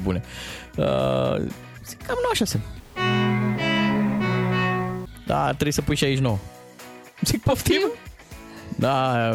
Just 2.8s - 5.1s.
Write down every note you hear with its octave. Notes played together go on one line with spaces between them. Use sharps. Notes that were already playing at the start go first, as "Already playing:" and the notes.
B2 G#3 F#4
C#3 G#3 E4
B2 F#3 F#4
F#4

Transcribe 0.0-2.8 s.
bune. Uh, zic, cam 96.